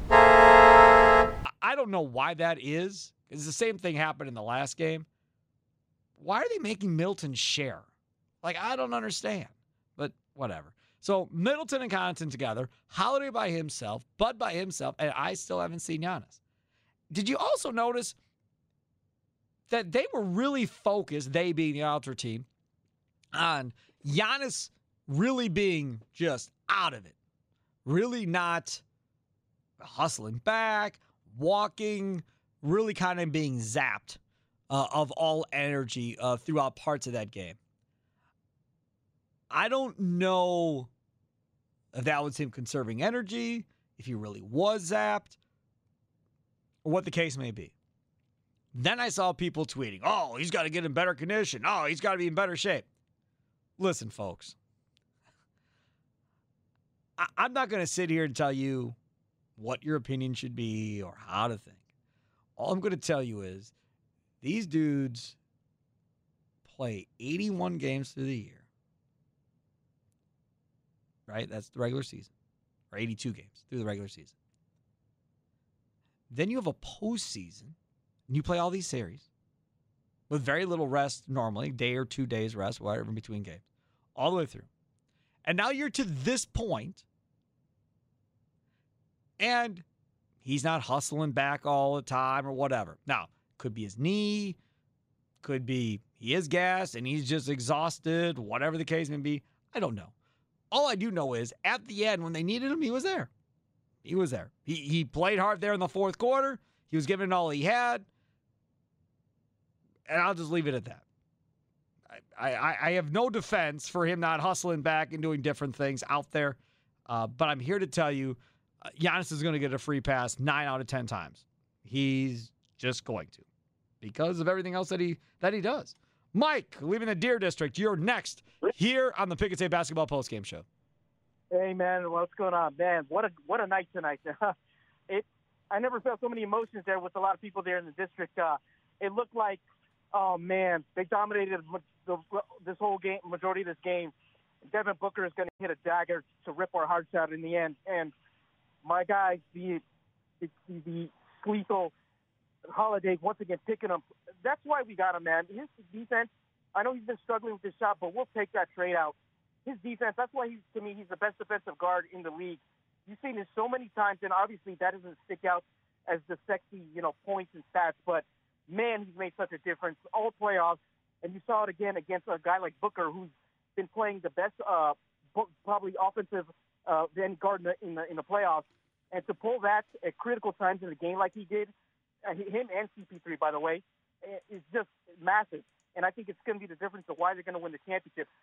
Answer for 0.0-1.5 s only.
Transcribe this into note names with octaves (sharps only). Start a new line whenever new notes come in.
A#3 G#4 A4 C5 E5 A#5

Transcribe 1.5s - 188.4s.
I, don't know why that is. Because the same thing happened in the last game. Why are they making Middleton share? Like, I don't understand. But whatever. So Middleton and Connaughton together, Holiday by himself, Bud by himself, and I still haven't seen Giannis. Did you also notice that they were really focused, they being the Ultra team, on Giannis really being just out of it, really not hustling back, walking, really kind of being zapped uh, of all energy uh, throughout parts of that game. I don't know if that was him conserving energy, if he really was zapped, or what the case may be. Then I saw people tweeting, oh, he's got to get in better condition. Oh, he's got to be in better shape. Listen, folks, I- I'm not going to sit here and tell you what your opinion should be or how to think. All I'm going to tell you is these dudes play 81 games through the year. Right? That's the regular season. Or 82 games through the regular season. Then you have a postseason, and you play all these series with very little rest normally, day or two days rest, whatever in between games, all the way through. And now you're to this point, and he's not hustling back all the time or whatever. Now, could be his knee, could be he is gassed and he's just exhausted, whatever the case may be. I don't know. All I do know is at the end, when they needed him, he was there. He was there. He he played hard there in the fourth quarter. He was giving it all he had. And I'll just leave it at that. I, I, I have no defense for him not hustling back and doing different things out there. Uh, but I'm here to tell you, Giannis is going to get a free pass nine out of ten times. He's just going to, because of everything else that he that he does. Mike, leaving the Deer District, you're next here on the Pick and Basketball Post Game Show. Hey man, what's going on, man? What a what a night tonight. it I never felt so many emotions there with a lot of people there in the district. Uh, it looked like, oh man, they dominated the, this whole game, majority of this game. Devin Booker is going to hit a dagger to rip our hearts out in the end. And my guy, the the, the lethal Holiday once again picking him. That's why we got him, man. His defense. I know he's been struggling with his shot, but we'll take that trade out. His defense. That's why he's to me he's the best defensive guard in the league. You've seen this so many times, and obviously that doesn't stick out as the sexy, you know, points and stats. But man, he's made such a difference all playoffs, and you saw it again against a guy like Booker, who's been playing the best, uh, probably offensive uh, then guard in the, in the playoffs. And to pull that at critical times in the game like he did, uh, him and CP3, by the way, is just massive. And I think it's going to be the difference of why they're going to win the championship.